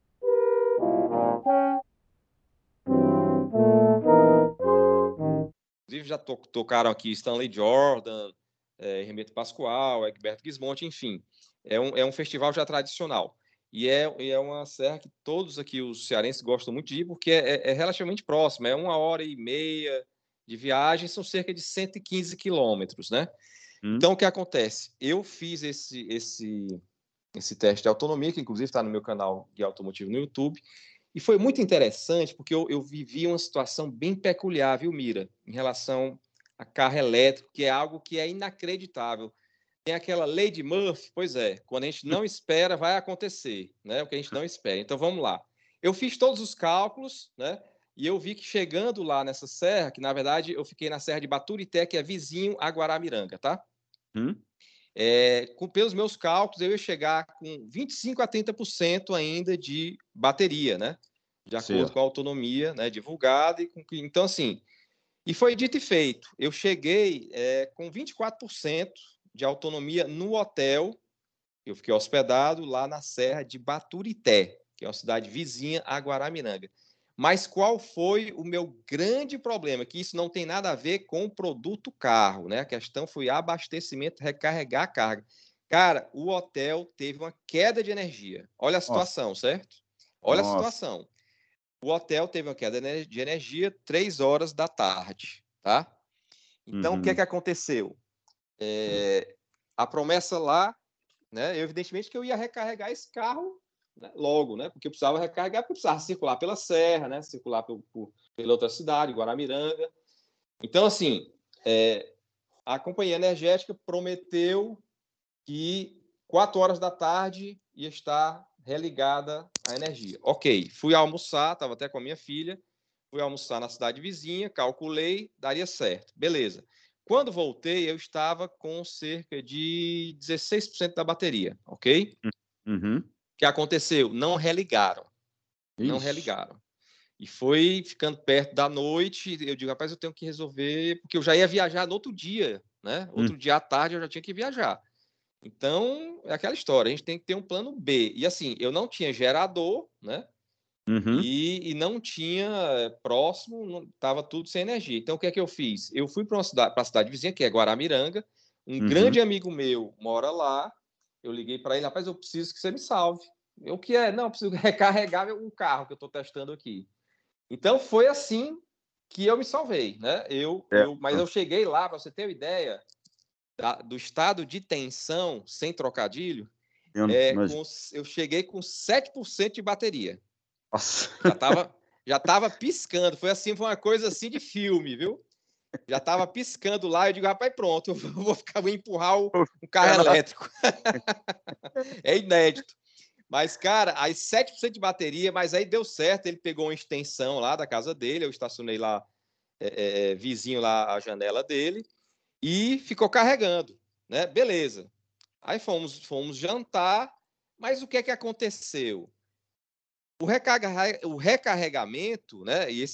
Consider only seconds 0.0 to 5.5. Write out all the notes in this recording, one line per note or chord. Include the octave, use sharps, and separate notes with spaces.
G4 A#4 B4
C#2 B2 G3 E4 F4
G#1 G2 A#2
C#4 G5
G2 E3 F#3 C4
A#2 A3
A#1 E3 B3 D#4 A#4
F#2 G#4 C5
A1 D#3